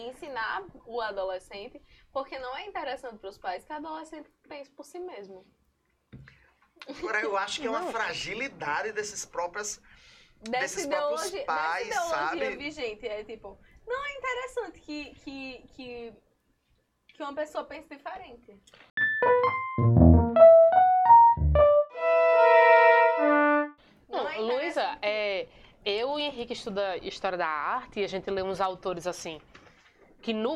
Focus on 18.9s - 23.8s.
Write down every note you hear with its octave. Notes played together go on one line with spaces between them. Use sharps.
A6
B4
C6
A#2
E2
A#3
E5
F#5
A#5
D2
D5
B4 E5
A#4
D4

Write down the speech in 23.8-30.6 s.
Não, Não, é Luísa, é, eu e Henrique estuda História da Arte e a gente lê uns autores assim, que no